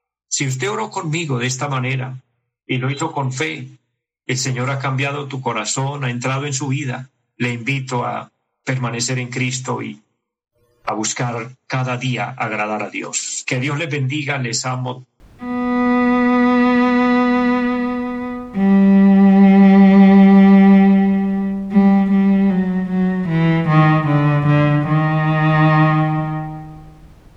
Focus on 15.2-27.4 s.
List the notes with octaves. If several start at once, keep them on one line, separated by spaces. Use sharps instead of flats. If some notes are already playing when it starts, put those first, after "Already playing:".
B3
G3
G3
G3
F#3
F#3
E3
D#3
D3
D3
D#3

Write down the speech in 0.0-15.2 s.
Si usted oró conmigo de esta manera y lo hizo con fe, el Señor ha cambiado tu corazón, ha entrado en su vida. Le invito a permanecer en Cristo y a buscar cada día agradar a Dios. Que Dios les bendiga, les amo